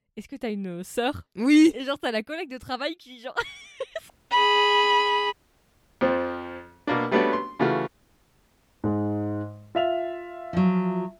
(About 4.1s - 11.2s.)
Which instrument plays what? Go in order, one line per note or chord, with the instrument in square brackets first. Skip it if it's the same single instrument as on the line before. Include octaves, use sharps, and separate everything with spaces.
[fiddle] G#4 B5
[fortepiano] F2 F3 C4
B2 A#3 D4
G3 A3 B3 C#4 D4 F#4
C6
C#3 E3 A3 F4 F#4
[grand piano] G#2 G#3
F4 E5 F7
[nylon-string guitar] F3 F#3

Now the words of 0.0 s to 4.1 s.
est-ce que t'as une euh, sœur? Oui. Et genre, t'as la collègue de travail qui, genre.